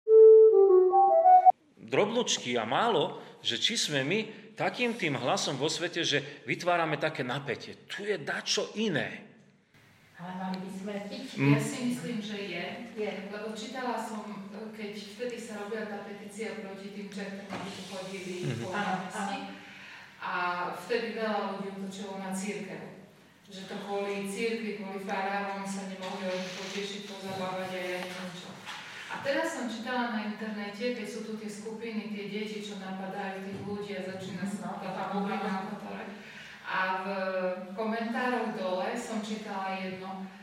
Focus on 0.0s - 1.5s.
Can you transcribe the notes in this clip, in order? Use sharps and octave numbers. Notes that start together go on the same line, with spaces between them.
A4
G4
F#4
G5
E5
F#5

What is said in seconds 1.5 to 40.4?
drobnočky a málo, že či sme my takým tým hlasom vo svete, že vytvárame také napätie. Tu je dačo iné. Ale mali by sme mm. Ja si myslím, že je, je. Lebo čítala som, keď vtedy sa robila tá petícia proti tým čertom, ktorí chodili mm-hmm. po a vtedy veľa ľudí utočilo na církev že to kvôli církvi, kvôli farárom sa nemohli potešiť, pozabávať a ja neviem čo. A teraz som čítala na internete, keď sú tu tie skupiny, tie deti, čo napadajú tých ľudí a začína sa no, tá mobilná A v komentároch dole som čítala jedno,